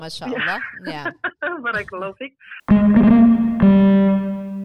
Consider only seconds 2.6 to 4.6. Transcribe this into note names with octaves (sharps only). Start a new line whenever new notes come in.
G#3
A#3
G#3
A#3
G3